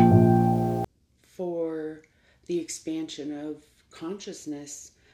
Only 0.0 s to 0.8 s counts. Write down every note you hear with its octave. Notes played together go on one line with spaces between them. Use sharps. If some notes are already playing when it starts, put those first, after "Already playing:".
Already playing: A#1 F3 G5
A#1